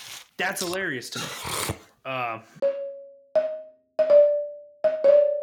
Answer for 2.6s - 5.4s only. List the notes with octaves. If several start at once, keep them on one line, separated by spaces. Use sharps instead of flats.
C#5
D#5
D#5
D5
D#5
C#5
D5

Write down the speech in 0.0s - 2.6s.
that's hilarious to me. Uh,